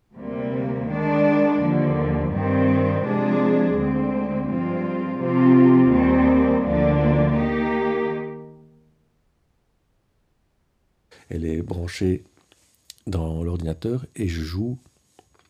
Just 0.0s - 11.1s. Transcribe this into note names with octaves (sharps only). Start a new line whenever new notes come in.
D2 C3 G3 A#3
D#3 G#3 D4
D#2 D3 F3
G2 D#3 G3 C4
C3 F3 G#3 D4 G#4
D2 D3 G#3 C4
G2 F3 G#3 C4 F4
C3 F3 C4 F4
D#2 D#3 G3 C4
D2 D3 F3 A#3 D4
D#3 A#3 D#4 G4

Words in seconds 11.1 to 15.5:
elle est branchée dans l'ordinateur, et je joue